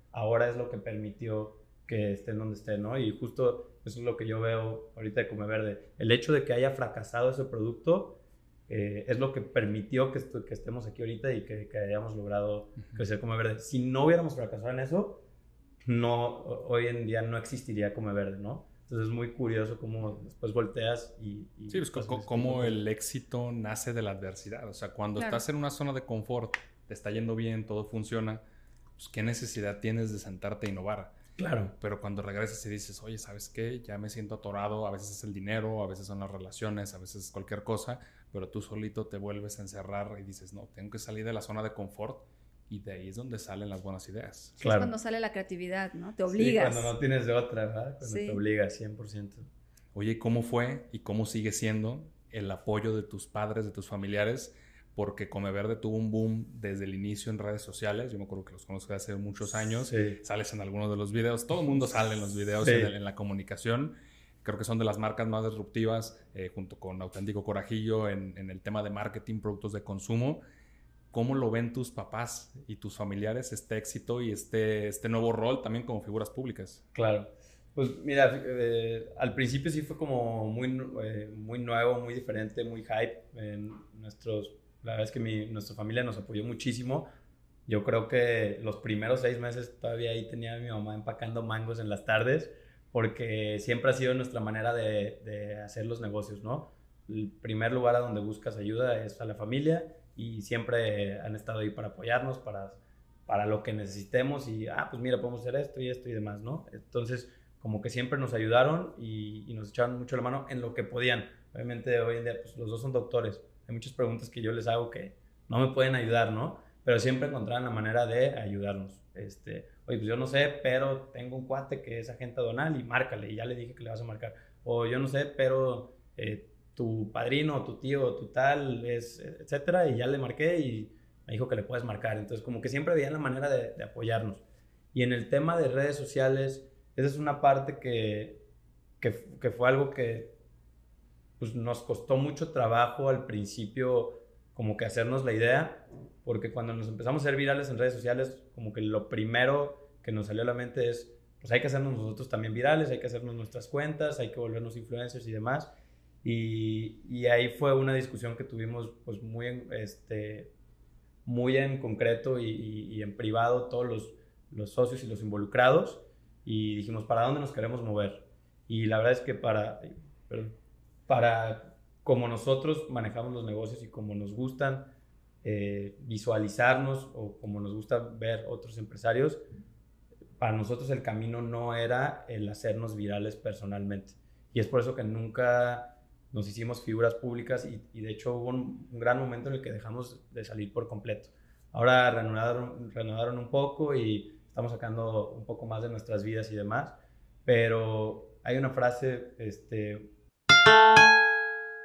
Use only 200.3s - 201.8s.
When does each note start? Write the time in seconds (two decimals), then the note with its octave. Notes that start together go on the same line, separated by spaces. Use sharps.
200.49 F5
200.66 A3
200.96 G#5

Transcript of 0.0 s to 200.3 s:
ahora es lo que permitió que estén donde estén, ¿no? Y justo eso es lo que yo veo ahorita de Come Verde. El hecho de que haya fracasado ese producto eh, es lo que permitió que, que, estemos aquí ahorita y que, hayamos logrado crecer Come Verde. Si no hubiéramos fracasado en eso, no, hoy en día no existiría Come Verde, ¿no? Entonces es muy curioso cómo después volteas y... sí, pues cómo el éxito nace de la adversidad. O sea, cuando estás en una zona de confort, te está yendo bien, todo funciona, pues qué necesidad tienes de sentarte a innovar. Claro. Pero cuando regresas y dices, oye, ¿sabes qué? Ya me siento atorado, a veces es el dinero, a veces son las relaciones, a veces es cualquier cosa, pero tú solito te vuelves a encerrar y dices, no, tengo que salir de la zona de confort y de ahí es donde salen las buenas ideas. claro. Es cuando sale la creatividad, ¿no? Te obligas. Sí, cuando no tienes de otra, ¿verdad? Cuando te obligas 100%. Oye, ¿cómo fue y cómo sigue siendo el apoyo de tus padres, de tus familiares? Porque Come Verde tuvo un boom desde el inicio en redes sociales. Yo me acuerdo que los conozco hace muchos años. Sales en algunos de los videos. Todo el mundo sale en los videos en, la comunicación. Creo que son de las marcas más disruptivas, eh, junto con Auténtico Corajillo, en, el tema de marketing, productos de consumo. ¿Cómo lo ven tus papás y tus familiares este éxito y este, este nuevo rol también como figuras públicas? Claro. Pues mira, eh, al principio sí fue como muy, eh, muy nuevo, muy diferente, muy hype. En nuestros la verdad es que mi, nuestra familia nos apoyó muchísimo Yo creo que los primeros seis meses todavía ahí tenía a mi mamá empacando mangos en las tardes, porque siempre ha sido nuestra manera de, de hacer los negocios, ¿no? El primer lugar a donde buscas ayuda es a la familia y siempre han estado ahí para apoyarnos, para, para lo que necesitemos y, ah, pues mira, podemos hacer esto y esto y demás, ¿no? Entonces, como que siempre nos ayudaron y, y, nos echaron mucho la mano en lo que podían. Obviamente hoy en día, pues los dos son doctores. Hay muchas preguntas que yo les hago que no me pueden ayudar, ¿no? Pero siempre encontraban la manera de ayudarnos. Este, oye, pues yo no sé, pero tengo un cuate que es agente donal y márcale. Y ya le dije que le vas a marcar. O yo no sé, pero eh, tu padrino, tu tío, tu tal, es, etcétera. Y ya le marqué y me dijo que le puedes marcar. Entonces, como que siempre veían la manera de, de apoyarnos. Y en el tema de redes sociales, esa es una parte que, que, que fue algo que pues, nos costó mucho trabajo al principio como que hacernos la idea, porque cuando nos empezamos a ser virales en redes sociales, como que lo primero que nos salió a la mente es, pues hay que hacernos nosotros también virales, hay que hacernos nuestras cuentas, hay que volvernos influencers y demás. Y, y ahí fue una discusión que tuvimos pues muy en, este, muy en concreto y, y, y en privado todos los, los socios y los involucrados y dijimos, ¿para dónde nos queremos mover? Y la verdad es que para, para como nosotros manejamos los negocios y como nos gustan eh, visualizarnos o como nos gusta ver otros empresarios, para nosotros el camino no era el hacernos virales personalmente. Y es por eso que nunca nos hicimos figuras públicas y, de hecho hubo un, gran momento en el que dejamos de salir por completo. Ahora reanudaron, reanudaron un poco y estamos sacando un poco más de nuestras vidas y demás, pero hay una frase este,